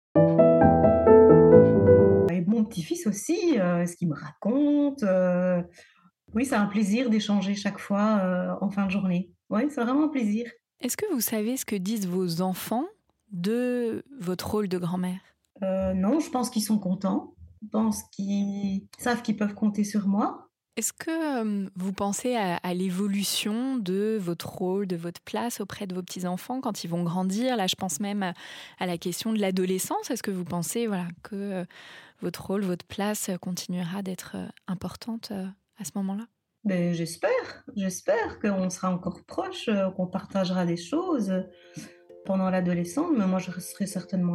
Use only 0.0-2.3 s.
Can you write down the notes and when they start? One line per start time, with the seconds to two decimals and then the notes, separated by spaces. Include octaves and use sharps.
0.15 E3 D5
0.38 B3 E5
0.61 E2 G5
0.83 E2 E5
1.07 B3 A4
1.29 E3 A4
1.52 A1 B4
1.75 G2
1.87 B4
1.98 G2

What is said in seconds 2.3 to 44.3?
et mon petit-fils aussi, ce qu'il me raconte. oui, c'est un plaisir d'échanger chaque fois en fin de journée. Oui, c'est vraiment un plaisir. Est-ce que vous savez ce que disent vos enfants de votre rôle de grand-mère? Euh, Non, je pense qu'ils sont contents. Je pense qu'ils savent qu'ils peuvent compter sur moi. Est-ce que euh, vous pensez à, l'évolution de votre rôle, de votre place auprès de vos petits-enfants quand ils vont grandir? Là, je pense même à, la question de l'adolescence. Est-ce que vous pensez voilà, que euh, votre rôle, votre place continuera d'être importante à ce moment-là? Ben, j'espère, j'espère qu'on sera encore proche, euh, qu'on partagera des choses pendant l'adolescence, mais moi je serai certainement